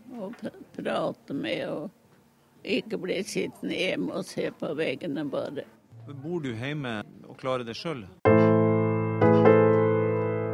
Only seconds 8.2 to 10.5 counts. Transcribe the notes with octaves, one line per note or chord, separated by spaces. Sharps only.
A2 E3 A4 C5
A2 E3 G#4 B4
A4 C5